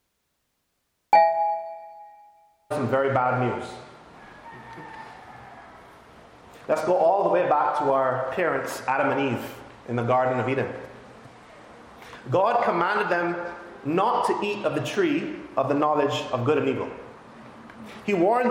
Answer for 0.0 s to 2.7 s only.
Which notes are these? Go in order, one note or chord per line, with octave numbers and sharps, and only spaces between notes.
E5 G#5